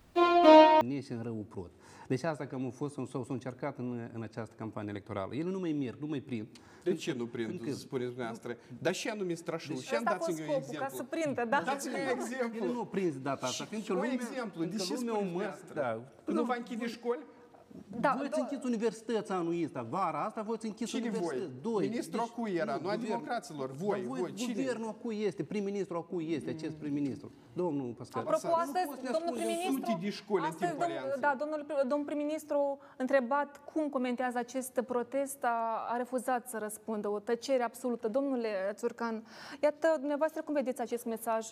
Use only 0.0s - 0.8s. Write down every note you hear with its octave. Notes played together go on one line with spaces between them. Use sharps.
F4
D#4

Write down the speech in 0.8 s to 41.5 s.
neși în rău prot. Deci asta cam a fost, sau s-au încercat în, în această campanie electorală. Ele nu mai merg, nu mai prind. De ce nu prind, Încă- spuneți dumneavoastră? Dar și anume strașul. Și Ăsta a dați-mi fost un scopul, ca să exemplu. prindă, da? Dați-mi un exemplu. Ele nu au prins de data asta, fiindcă Un lumea, exemplu. De fiindcă ce lumea au spuneți mers, dumneavoastră? da. Nu va închide școli? Da, voi ați do- închis universități anul ăsta, vara asta voi ați închis Cine universități. voi? Doi. Ministrul a cui era? Nu a guvern. democraților. Voi, Dar voi, cine? Guvernul a cui este, prim-ministru a cui este, acest prim-ministru. Domnul Pascal. Apropo, Nu astăzi, poți să ne domnul ascundem prim-ministru, sute de școli în astăzi, timpul domn, alianței. da, domnul, domnul prim-ministru, întrebat cum comentează acest protest, a, a refuzat să răspundă, o tăcere absolută. Domnule Țurcan, iată, dumneavoastră, cum vedeți acest mesaj?